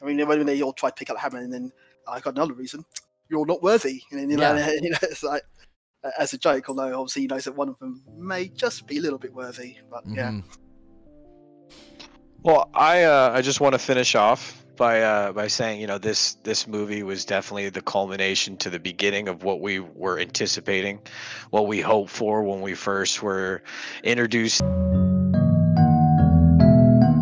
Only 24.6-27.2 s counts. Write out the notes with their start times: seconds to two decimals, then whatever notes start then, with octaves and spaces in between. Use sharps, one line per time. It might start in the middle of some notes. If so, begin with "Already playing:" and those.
Already playing: E2 C#3 F#3 C#5
24.92 F#2 C#3 F#3
25.34 G#2 E3 A#3 D#5
25.76 F#2 D#3 A#3 F#5
26.18 E2 C#3 E3 G#3 B3
26.59 B2 G#3 B3 E5
27.02 D#3 A#3 F#5